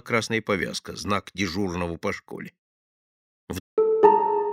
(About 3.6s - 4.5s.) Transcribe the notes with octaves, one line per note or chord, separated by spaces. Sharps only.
A4
G#4 A5 A#5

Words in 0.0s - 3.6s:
красная повязка, знак дежурного по школе. В